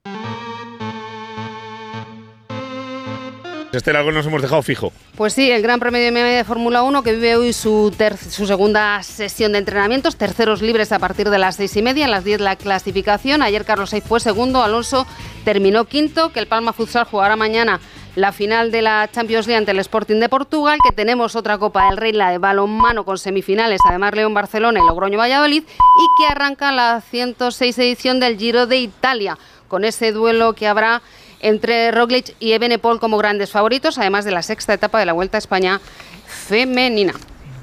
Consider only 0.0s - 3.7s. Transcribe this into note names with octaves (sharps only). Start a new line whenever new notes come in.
G3
A3
A2 A#3
A2 A3
A2
A2
A2 C4
A2
F4
D#4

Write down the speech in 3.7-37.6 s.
Esther, algo nos hemos dejado fijo. Pues sí, el Gran Premio de Miami de Fórmula 1 que vive hoy su, su segunda sesión de entrenamientos, terceros libres a partir de las seis y media, en las 10 la clasificación. Ayer Carlos Sainz fue segundo, Alonso terminó quinto, que el Palma Futsal jugará mañana la final de la Champions League ante el Sporting de Portugal, que tenemos otra Copa del Rey, la de balonmano con semifinales, además León Barcelona y Logroño Valladolid, y que arranca la 106 edición del Giro de Italia, con ese duelo que habrá entre Roglic y Ebenepol como grandes favoritos, además de la sexta etapa de la Vuelta a España femenina.